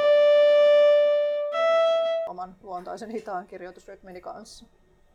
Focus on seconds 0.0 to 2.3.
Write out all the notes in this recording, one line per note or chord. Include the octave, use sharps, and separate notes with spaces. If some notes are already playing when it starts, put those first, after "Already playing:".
Already playing: D5
E5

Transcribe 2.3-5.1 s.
oman luontaisen hitaan kirjoitusrytmini kanssa.